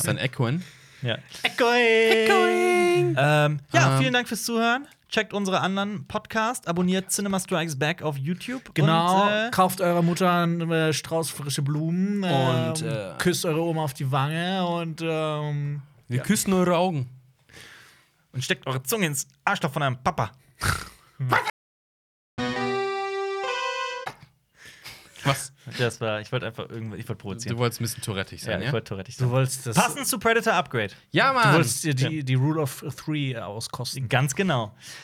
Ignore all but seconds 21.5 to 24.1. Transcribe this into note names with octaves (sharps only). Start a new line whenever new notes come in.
B2 B3 A#6
G4
B4 C5